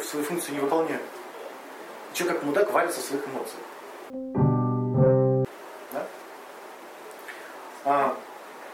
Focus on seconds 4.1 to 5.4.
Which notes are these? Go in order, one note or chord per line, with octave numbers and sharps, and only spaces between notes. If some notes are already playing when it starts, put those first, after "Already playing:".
Already playing: C4
B2 G3 D4 G4
C3 G3 C4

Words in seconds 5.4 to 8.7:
Да? А,